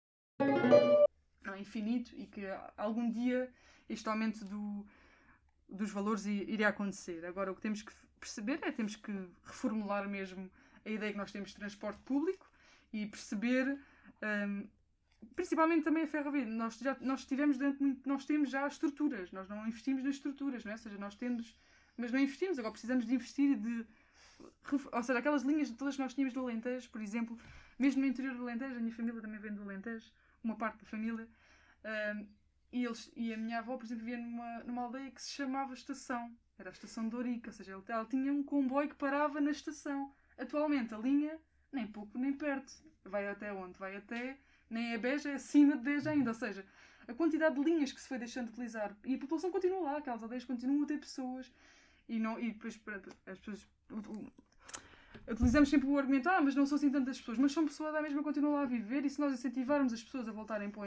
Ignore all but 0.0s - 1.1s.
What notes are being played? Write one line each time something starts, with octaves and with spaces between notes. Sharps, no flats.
C#4
G#4
F4
B3
D5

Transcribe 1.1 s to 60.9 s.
não é infinito e que algum dia este aumento do, dos valores iria acontecer. Agora, o que temos que perceber é temos que reformular mesmo a ideia que nós temos de transporte público e perceber, um, principalmente também a ferrovia. Nós, já, nós tivemos durante muito, nós temos já estruturas, nós não investimos nas estruturas, não é? Ou seja, nós temos, mas não investimos, agora precisamos de investir de. Ou seja, aquelas linhas todas que nós tínhamos do Alentejo, por exemplo, mesmo no interior do Alentejo, a minha família também vem do Alentejo, uma parte da família, um, e, eles, e a minha avó, por exemplo, vivia numa, numa aldeia que se chamava Estação. Era a Estação de Ourique, ou seja, ela tinha um comboio que parava na estação. Atualmente a linha, nem pouco nem perto. Vai até onde? Vai até. Nem é Beja, é acima de Beja ainda. Ou seja, a quantidade de linhas que se foi deixando de utilizar. E a população continua lá, aquelas aldeias continuam a ter pessoas. E, não, e depois as pessoas. Utilizamos sempre o argumento, ah, mas não são assim tantas pessoas, mas são pessoas da mesma continuam lá a viver e se nós incentivarmos as pessoas a voltarem para o